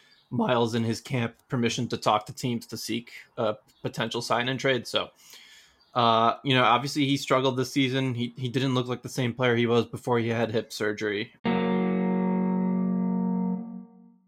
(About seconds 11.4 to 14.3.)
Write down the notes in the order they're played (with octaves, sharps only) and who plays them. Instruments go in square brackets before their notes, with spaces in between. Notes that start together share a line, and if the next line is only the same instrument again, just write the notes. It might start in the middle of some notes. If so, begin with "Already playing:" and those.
[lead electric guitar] F#3 A#3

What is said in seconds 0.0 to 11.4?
Miles and his camp permission to talk to teams to seek a potential sign and trade. So, uh, you know, obviously he struggled this season. He he didn't look like the same player he was before he had hip surgery.